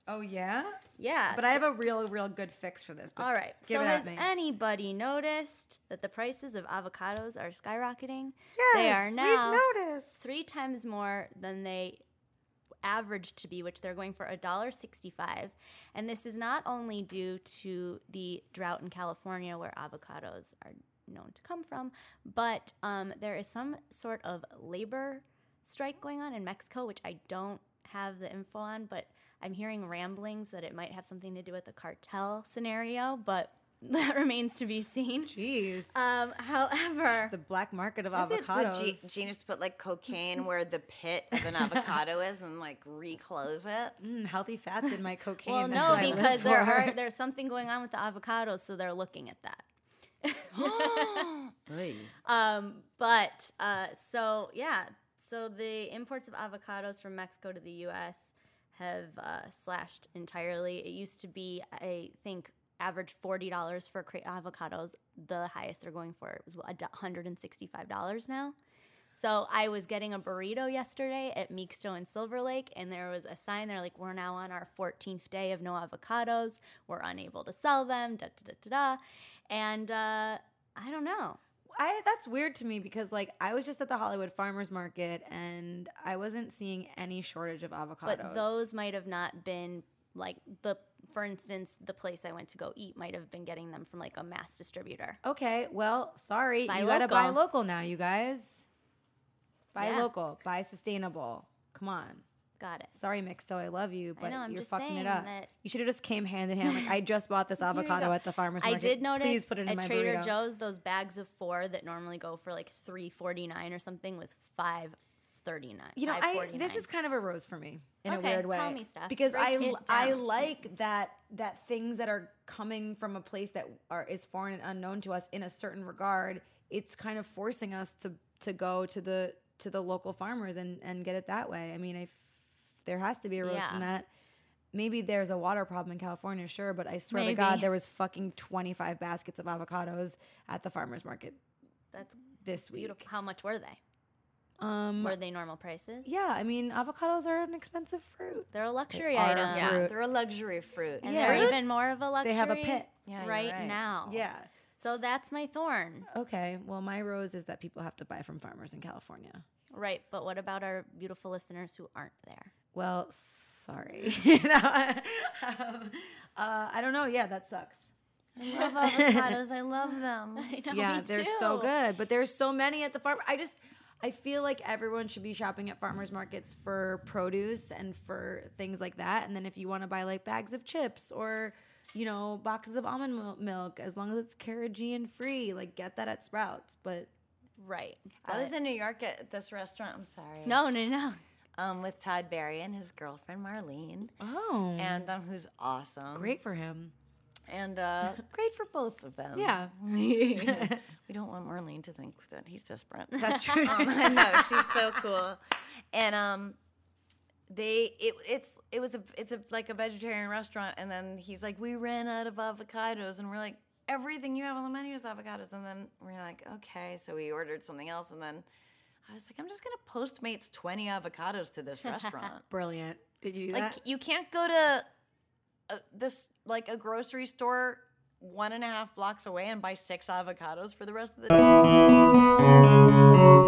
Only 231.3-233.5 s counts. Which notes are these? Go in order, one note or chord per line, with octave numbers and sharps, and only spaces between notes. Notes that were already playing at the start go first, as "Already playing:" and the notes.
Already playing: E3 E5
B3
E3
B3
B3
C#3
G#3
C#3
F#3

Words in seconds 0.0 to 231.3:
Oh yeah. Yeah. But I have a real, real good fix for this. all right. So has me. anybody noticed that the prices of avocados are skyrocketing? yes, they are now We've noticed. three times more than they averaged to be, which they're going for $1.65. And this is not only due to the drought in California where avocados are known to come from, but um, there is some sort of labor strike going on in Mexico, which I don't have the info on, but I'm hearing ramblings that it might have something to do with the cartel scenario, but that remains to be seen. Jeez. Um, however, the black market of Would avocados. Ge- Genius put like cocaine where the pit of an avocado is and like reclose it. Mm, healthy fats in my cocaine. well, That's no, what I live because there are there's something going on with the avocados, so they're looking at that. um, But uh, so yeah, so the imports of avocados from Mexico to the U.S. have uh, slashed entirely. It used to be, I think, average forty dollars for a crate of avocados. The highest they're going for was one hundred and sixty-five dollars now. So I was getting a burrito yesterday at Mixto and Silver Lake, and there was a sign there like, "We're now on our 14th day of no avocados. We're unable to sell them." Da da da da da. And uh, I don't know. I that's weird to me because like I was just at the Hollywood Farmers Market and I wasn't seeing any shortage of avocados. But those might have not been like the, for instance, the place I went to go eat might have been getting them from like a mass distributor. Okay, well, sorry, Buy you gotta buy local now, you guys. Buy Yeah. local, buy sustainable. Come on. Got it. Sorry, Mixto, I love you, but know, you're fucking it up. You should have just came hand in hand. Like I just bought this avocado at the farmers market. I did notice Please put it in at my Trader burrito. Joe's those bags of four that normally go for like three forty nine or something was five thirty nine. You know, I this is kind of a rose for me in a weird way. tell me, Steph. Because Break I I like that that things that are coming from a place that are is foreign and unknown to us in a certain regard, it's kind of forcing us to to go to the to the local farmers and and get it that way. I mean, if there has to be a rose Yeah. from that. Maybe there's a water problem in California, sure, but I swear Maybe. to God, there was fucking 25 baskets of avocados at the farmers market that's this week. beautiful. How much were they? Um, were they normal prices? Yeah, I mean, avocados are an expensive fruit. they're a luxury are item. Yeah, Fruit. they're a luxury fruit. and Yeah. they're even more of a luxury. They have a pit. Yeah, right, right. now. Yeah. So that's my thorn. Okay, well, my rose is that people have to buy from farmers in California. Right. But what about our beautiful listeners who aren't there? Well, sorry. You know, um, uh, I don't know. Yeah, that sucks. I love avocados. I love them. I know, yeah, me they're so good, but there's so many at the farm. I just I feel like everyone should be shopping at farmers markets for produce and for things like that. And then if you want to buy like bags of chips or you know boxes of almond milk, as long as it's carrageenan free, like get that at Sprouts. But Right. I was in New York at this restaurant. I'm sorry. No, no, no. Um, with Todd Barry and his girlfriend Marlene, oh, and um, who's awesome. great for him. And uh, great for both of them. Yeah, we don't want Marlene to think that he's desperate. that's true. um, no, she's so cool. And um, they it it's it was a it's a like a vegetarian restaurant, and then he's like, we ran out of avocados, and we're like, everything you have on the menu is avocados, and then we're like, okay, so we ordered something else, and then I was like, I'm just gonna Postmates twenty avocados to this restaurant. Brilliant. Did you do like that? you can't go to a, this like a grocery store one and a half blocks away and buy six avocados for the rest of the